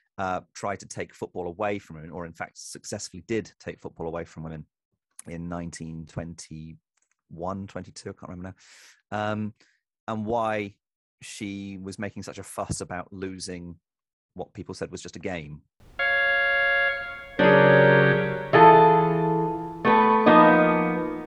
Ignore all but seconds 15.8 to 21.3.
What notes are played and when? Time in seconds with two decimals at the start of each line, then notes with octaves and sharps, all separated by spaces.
15.99 C#5 F5
17.39 C#3 F#3 D4 G4 G#4 A#4 C#5
18.53 E3 F4 G#4 A4
19.85 A3 B3 B4
20.26 F3 A#3 B3 D#4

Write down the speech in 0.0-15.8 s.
uh, tried to take football away from women, or in fact successfully did take football away from women in 1921, 22, I can't remember now, um, and why she was making such a fuss about losing what people said was just a game